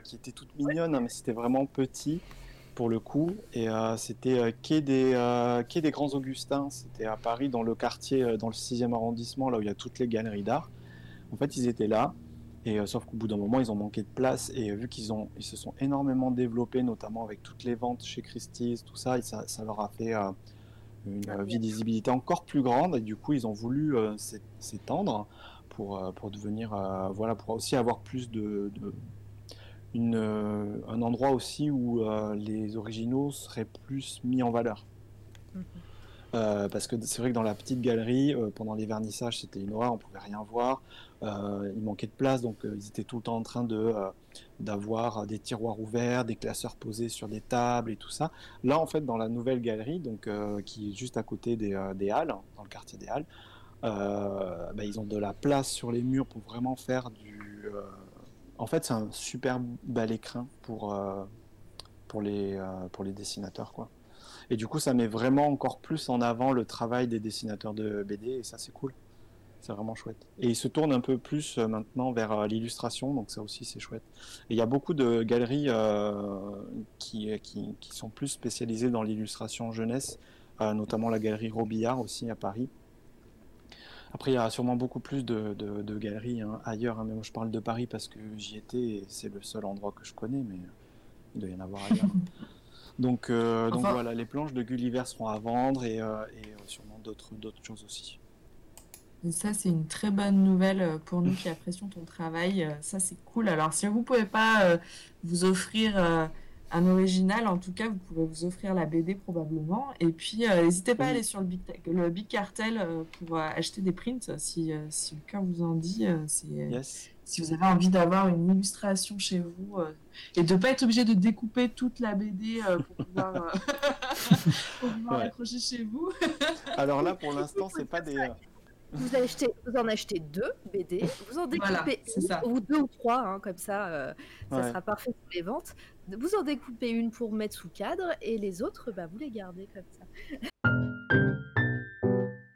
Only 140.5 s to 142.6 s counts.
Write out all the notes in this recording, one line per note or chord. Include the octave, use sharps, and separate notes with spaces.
E1 F6
D2 C3 G3 C4 G6
B1 A6
B2 G3 B3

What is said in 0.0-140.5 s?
qui était toute mignonne, hein, mais c'était vraiment petit pour le coup. Et euh, c'était euh, quai, des, euh, quai des Grands Augustins. C'était à Paris, dans le quartier, dans le 6e arrondissement, là où il y a toutes les galeries d'art. En fait, ils étaient là. Et sauf qu'au bout d'un moment, ils ont manqué de place. Et vu qu'ils ont, ils se sont énormément développés, notamment avec toutes les ventes chez Christie's, tout ça, ça, leur a fait une visibilité encore plus grande. Et du coup, ils ont voulu euh, s'é- s'étendre pour, euh, pour devenir, euh, voilà, pour aussi avoir plus de, de- une, un endroit aussi où les originaux seraient plus mis en valeur. Mhm. Euh, parce que c'est vrai que dans la petite galerie, euh, pendant les vernissages, c'était une horreur, on pouvait rien voir. Euh, il manquait de place, donc ils étaient tout le temps en train de d'avoir des tiroirs ouverts, des classeurs posés sur des tables et tout ça. Là, en fait, dans la nouvelle galerie, donc euh, qui est juste à côté des, euh, des Halles, dans le quartier des Halles, euh, bah, ils ont de la place sur les murs pour vraiment faire du. En fait, c'est un super bel écrin pour pour les pour les dessinateurs, quoi. Et du coup, ça met vraiment encore plus en avant le travail des dessinateurs de BD, et ça, c'est cool. C'est vraiment chouette. Et ils se tournent un peu plus euh, maintenant vers euh, l'illustration, donc ça aussi, c'est chouette. Et il y a beaucoup de galeries euh, qui, qui, qui sont plus spécialisées dans l'illustration jeunesse, notamment la galerie Robillard aussi à Paris. Après, il y a sûrement beaucoup plus de, de, de galeries hein, ailleurs. hein, mais moi, je parle de Paris parce que j'y étais et c'est le seul endroit que je connais, mais il doit y en avoir ailleurs. Donc, euh, voilà, les planches de Gulliver seront à vendre et, euh, et sûrement d'autres d'autres choses aussi. Et ça, c'est une très bonne nouvelle euh, pour nous qui apprécions ton travail. Euh, Ça, c'est cool. Alors, si vous pouvez pas euh, vous offrir euh, un original, en tout cas, vous pourrez vous offrir la BD probablement. Et puis, euh, n'hésitez pas à aller sur le Big, le Big Cartel pour acheter des prints si, si le cœur vous en dit. Yes. si vous avez envie d'avoir une illustration chez vous et de pas être obligé de découper toute la BD pour pouvoir, pour pouvoir Ouais. accrocher chez vous. Alors là, pour l'instant, c'est pas des. Vous, achetez, vous en achetez deux BD, vous en découpez Voilà, une, ça. ou deux ou trois, hein, comme ça, euh, ça Ouais. sera parfait pour les ventes. Vous en découpez une pour mettre sous cadre et les autres, bah, vous les gardez comme ça.